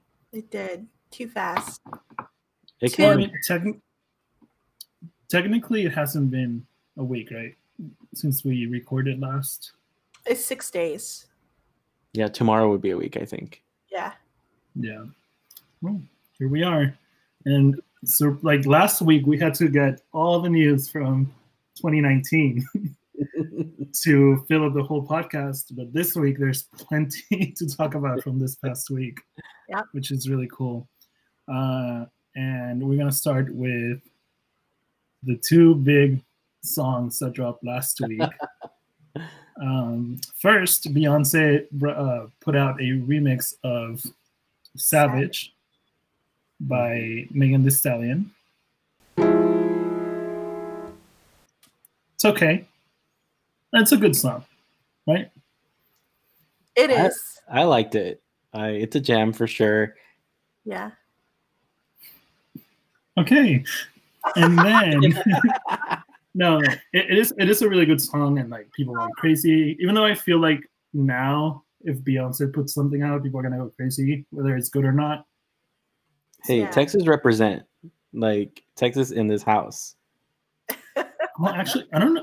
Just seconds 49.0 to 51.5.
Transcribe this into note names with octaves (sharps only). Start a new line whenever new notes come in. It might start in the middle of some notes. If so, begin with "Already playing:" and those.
F3 G#3 E4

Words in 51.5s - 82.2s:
It's okay. It's a good song, right? It is. I- I liked it. I, it's a jam for sure. Yeah. Okay. And then no, it, it is it is a really good song and like people are crazy. Even though I feel like now if Beyonce puts something out, people are gonna go crazy, whether it's good or not. Hey, Yeah. Texas represent. Like Texas in this house. Well, actually, I don't.